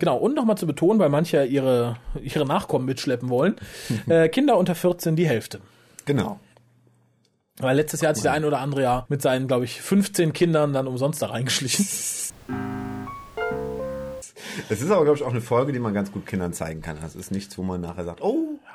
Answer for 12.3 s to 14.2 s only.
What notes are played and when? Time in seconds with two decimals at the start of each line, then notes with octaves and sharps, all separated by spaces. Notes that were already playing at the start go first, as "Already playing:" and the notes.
12.49 G#2 C3
13.07 C#6
13.37 A4 B4 F5 F6
13.51 C#2
13.79 C5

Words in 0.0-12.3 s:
Genau, und nochmal zu betonen, weil manche ihre, ihre Nachkommen mitschleppen wollen. äh, Kinder unter 14 die Hälfte. Genau. Weil letztes Jahr hat sich der ein oder andere ja mit seinen, glaube ich, 15 Kindern dann umsonst da reingeschlichen.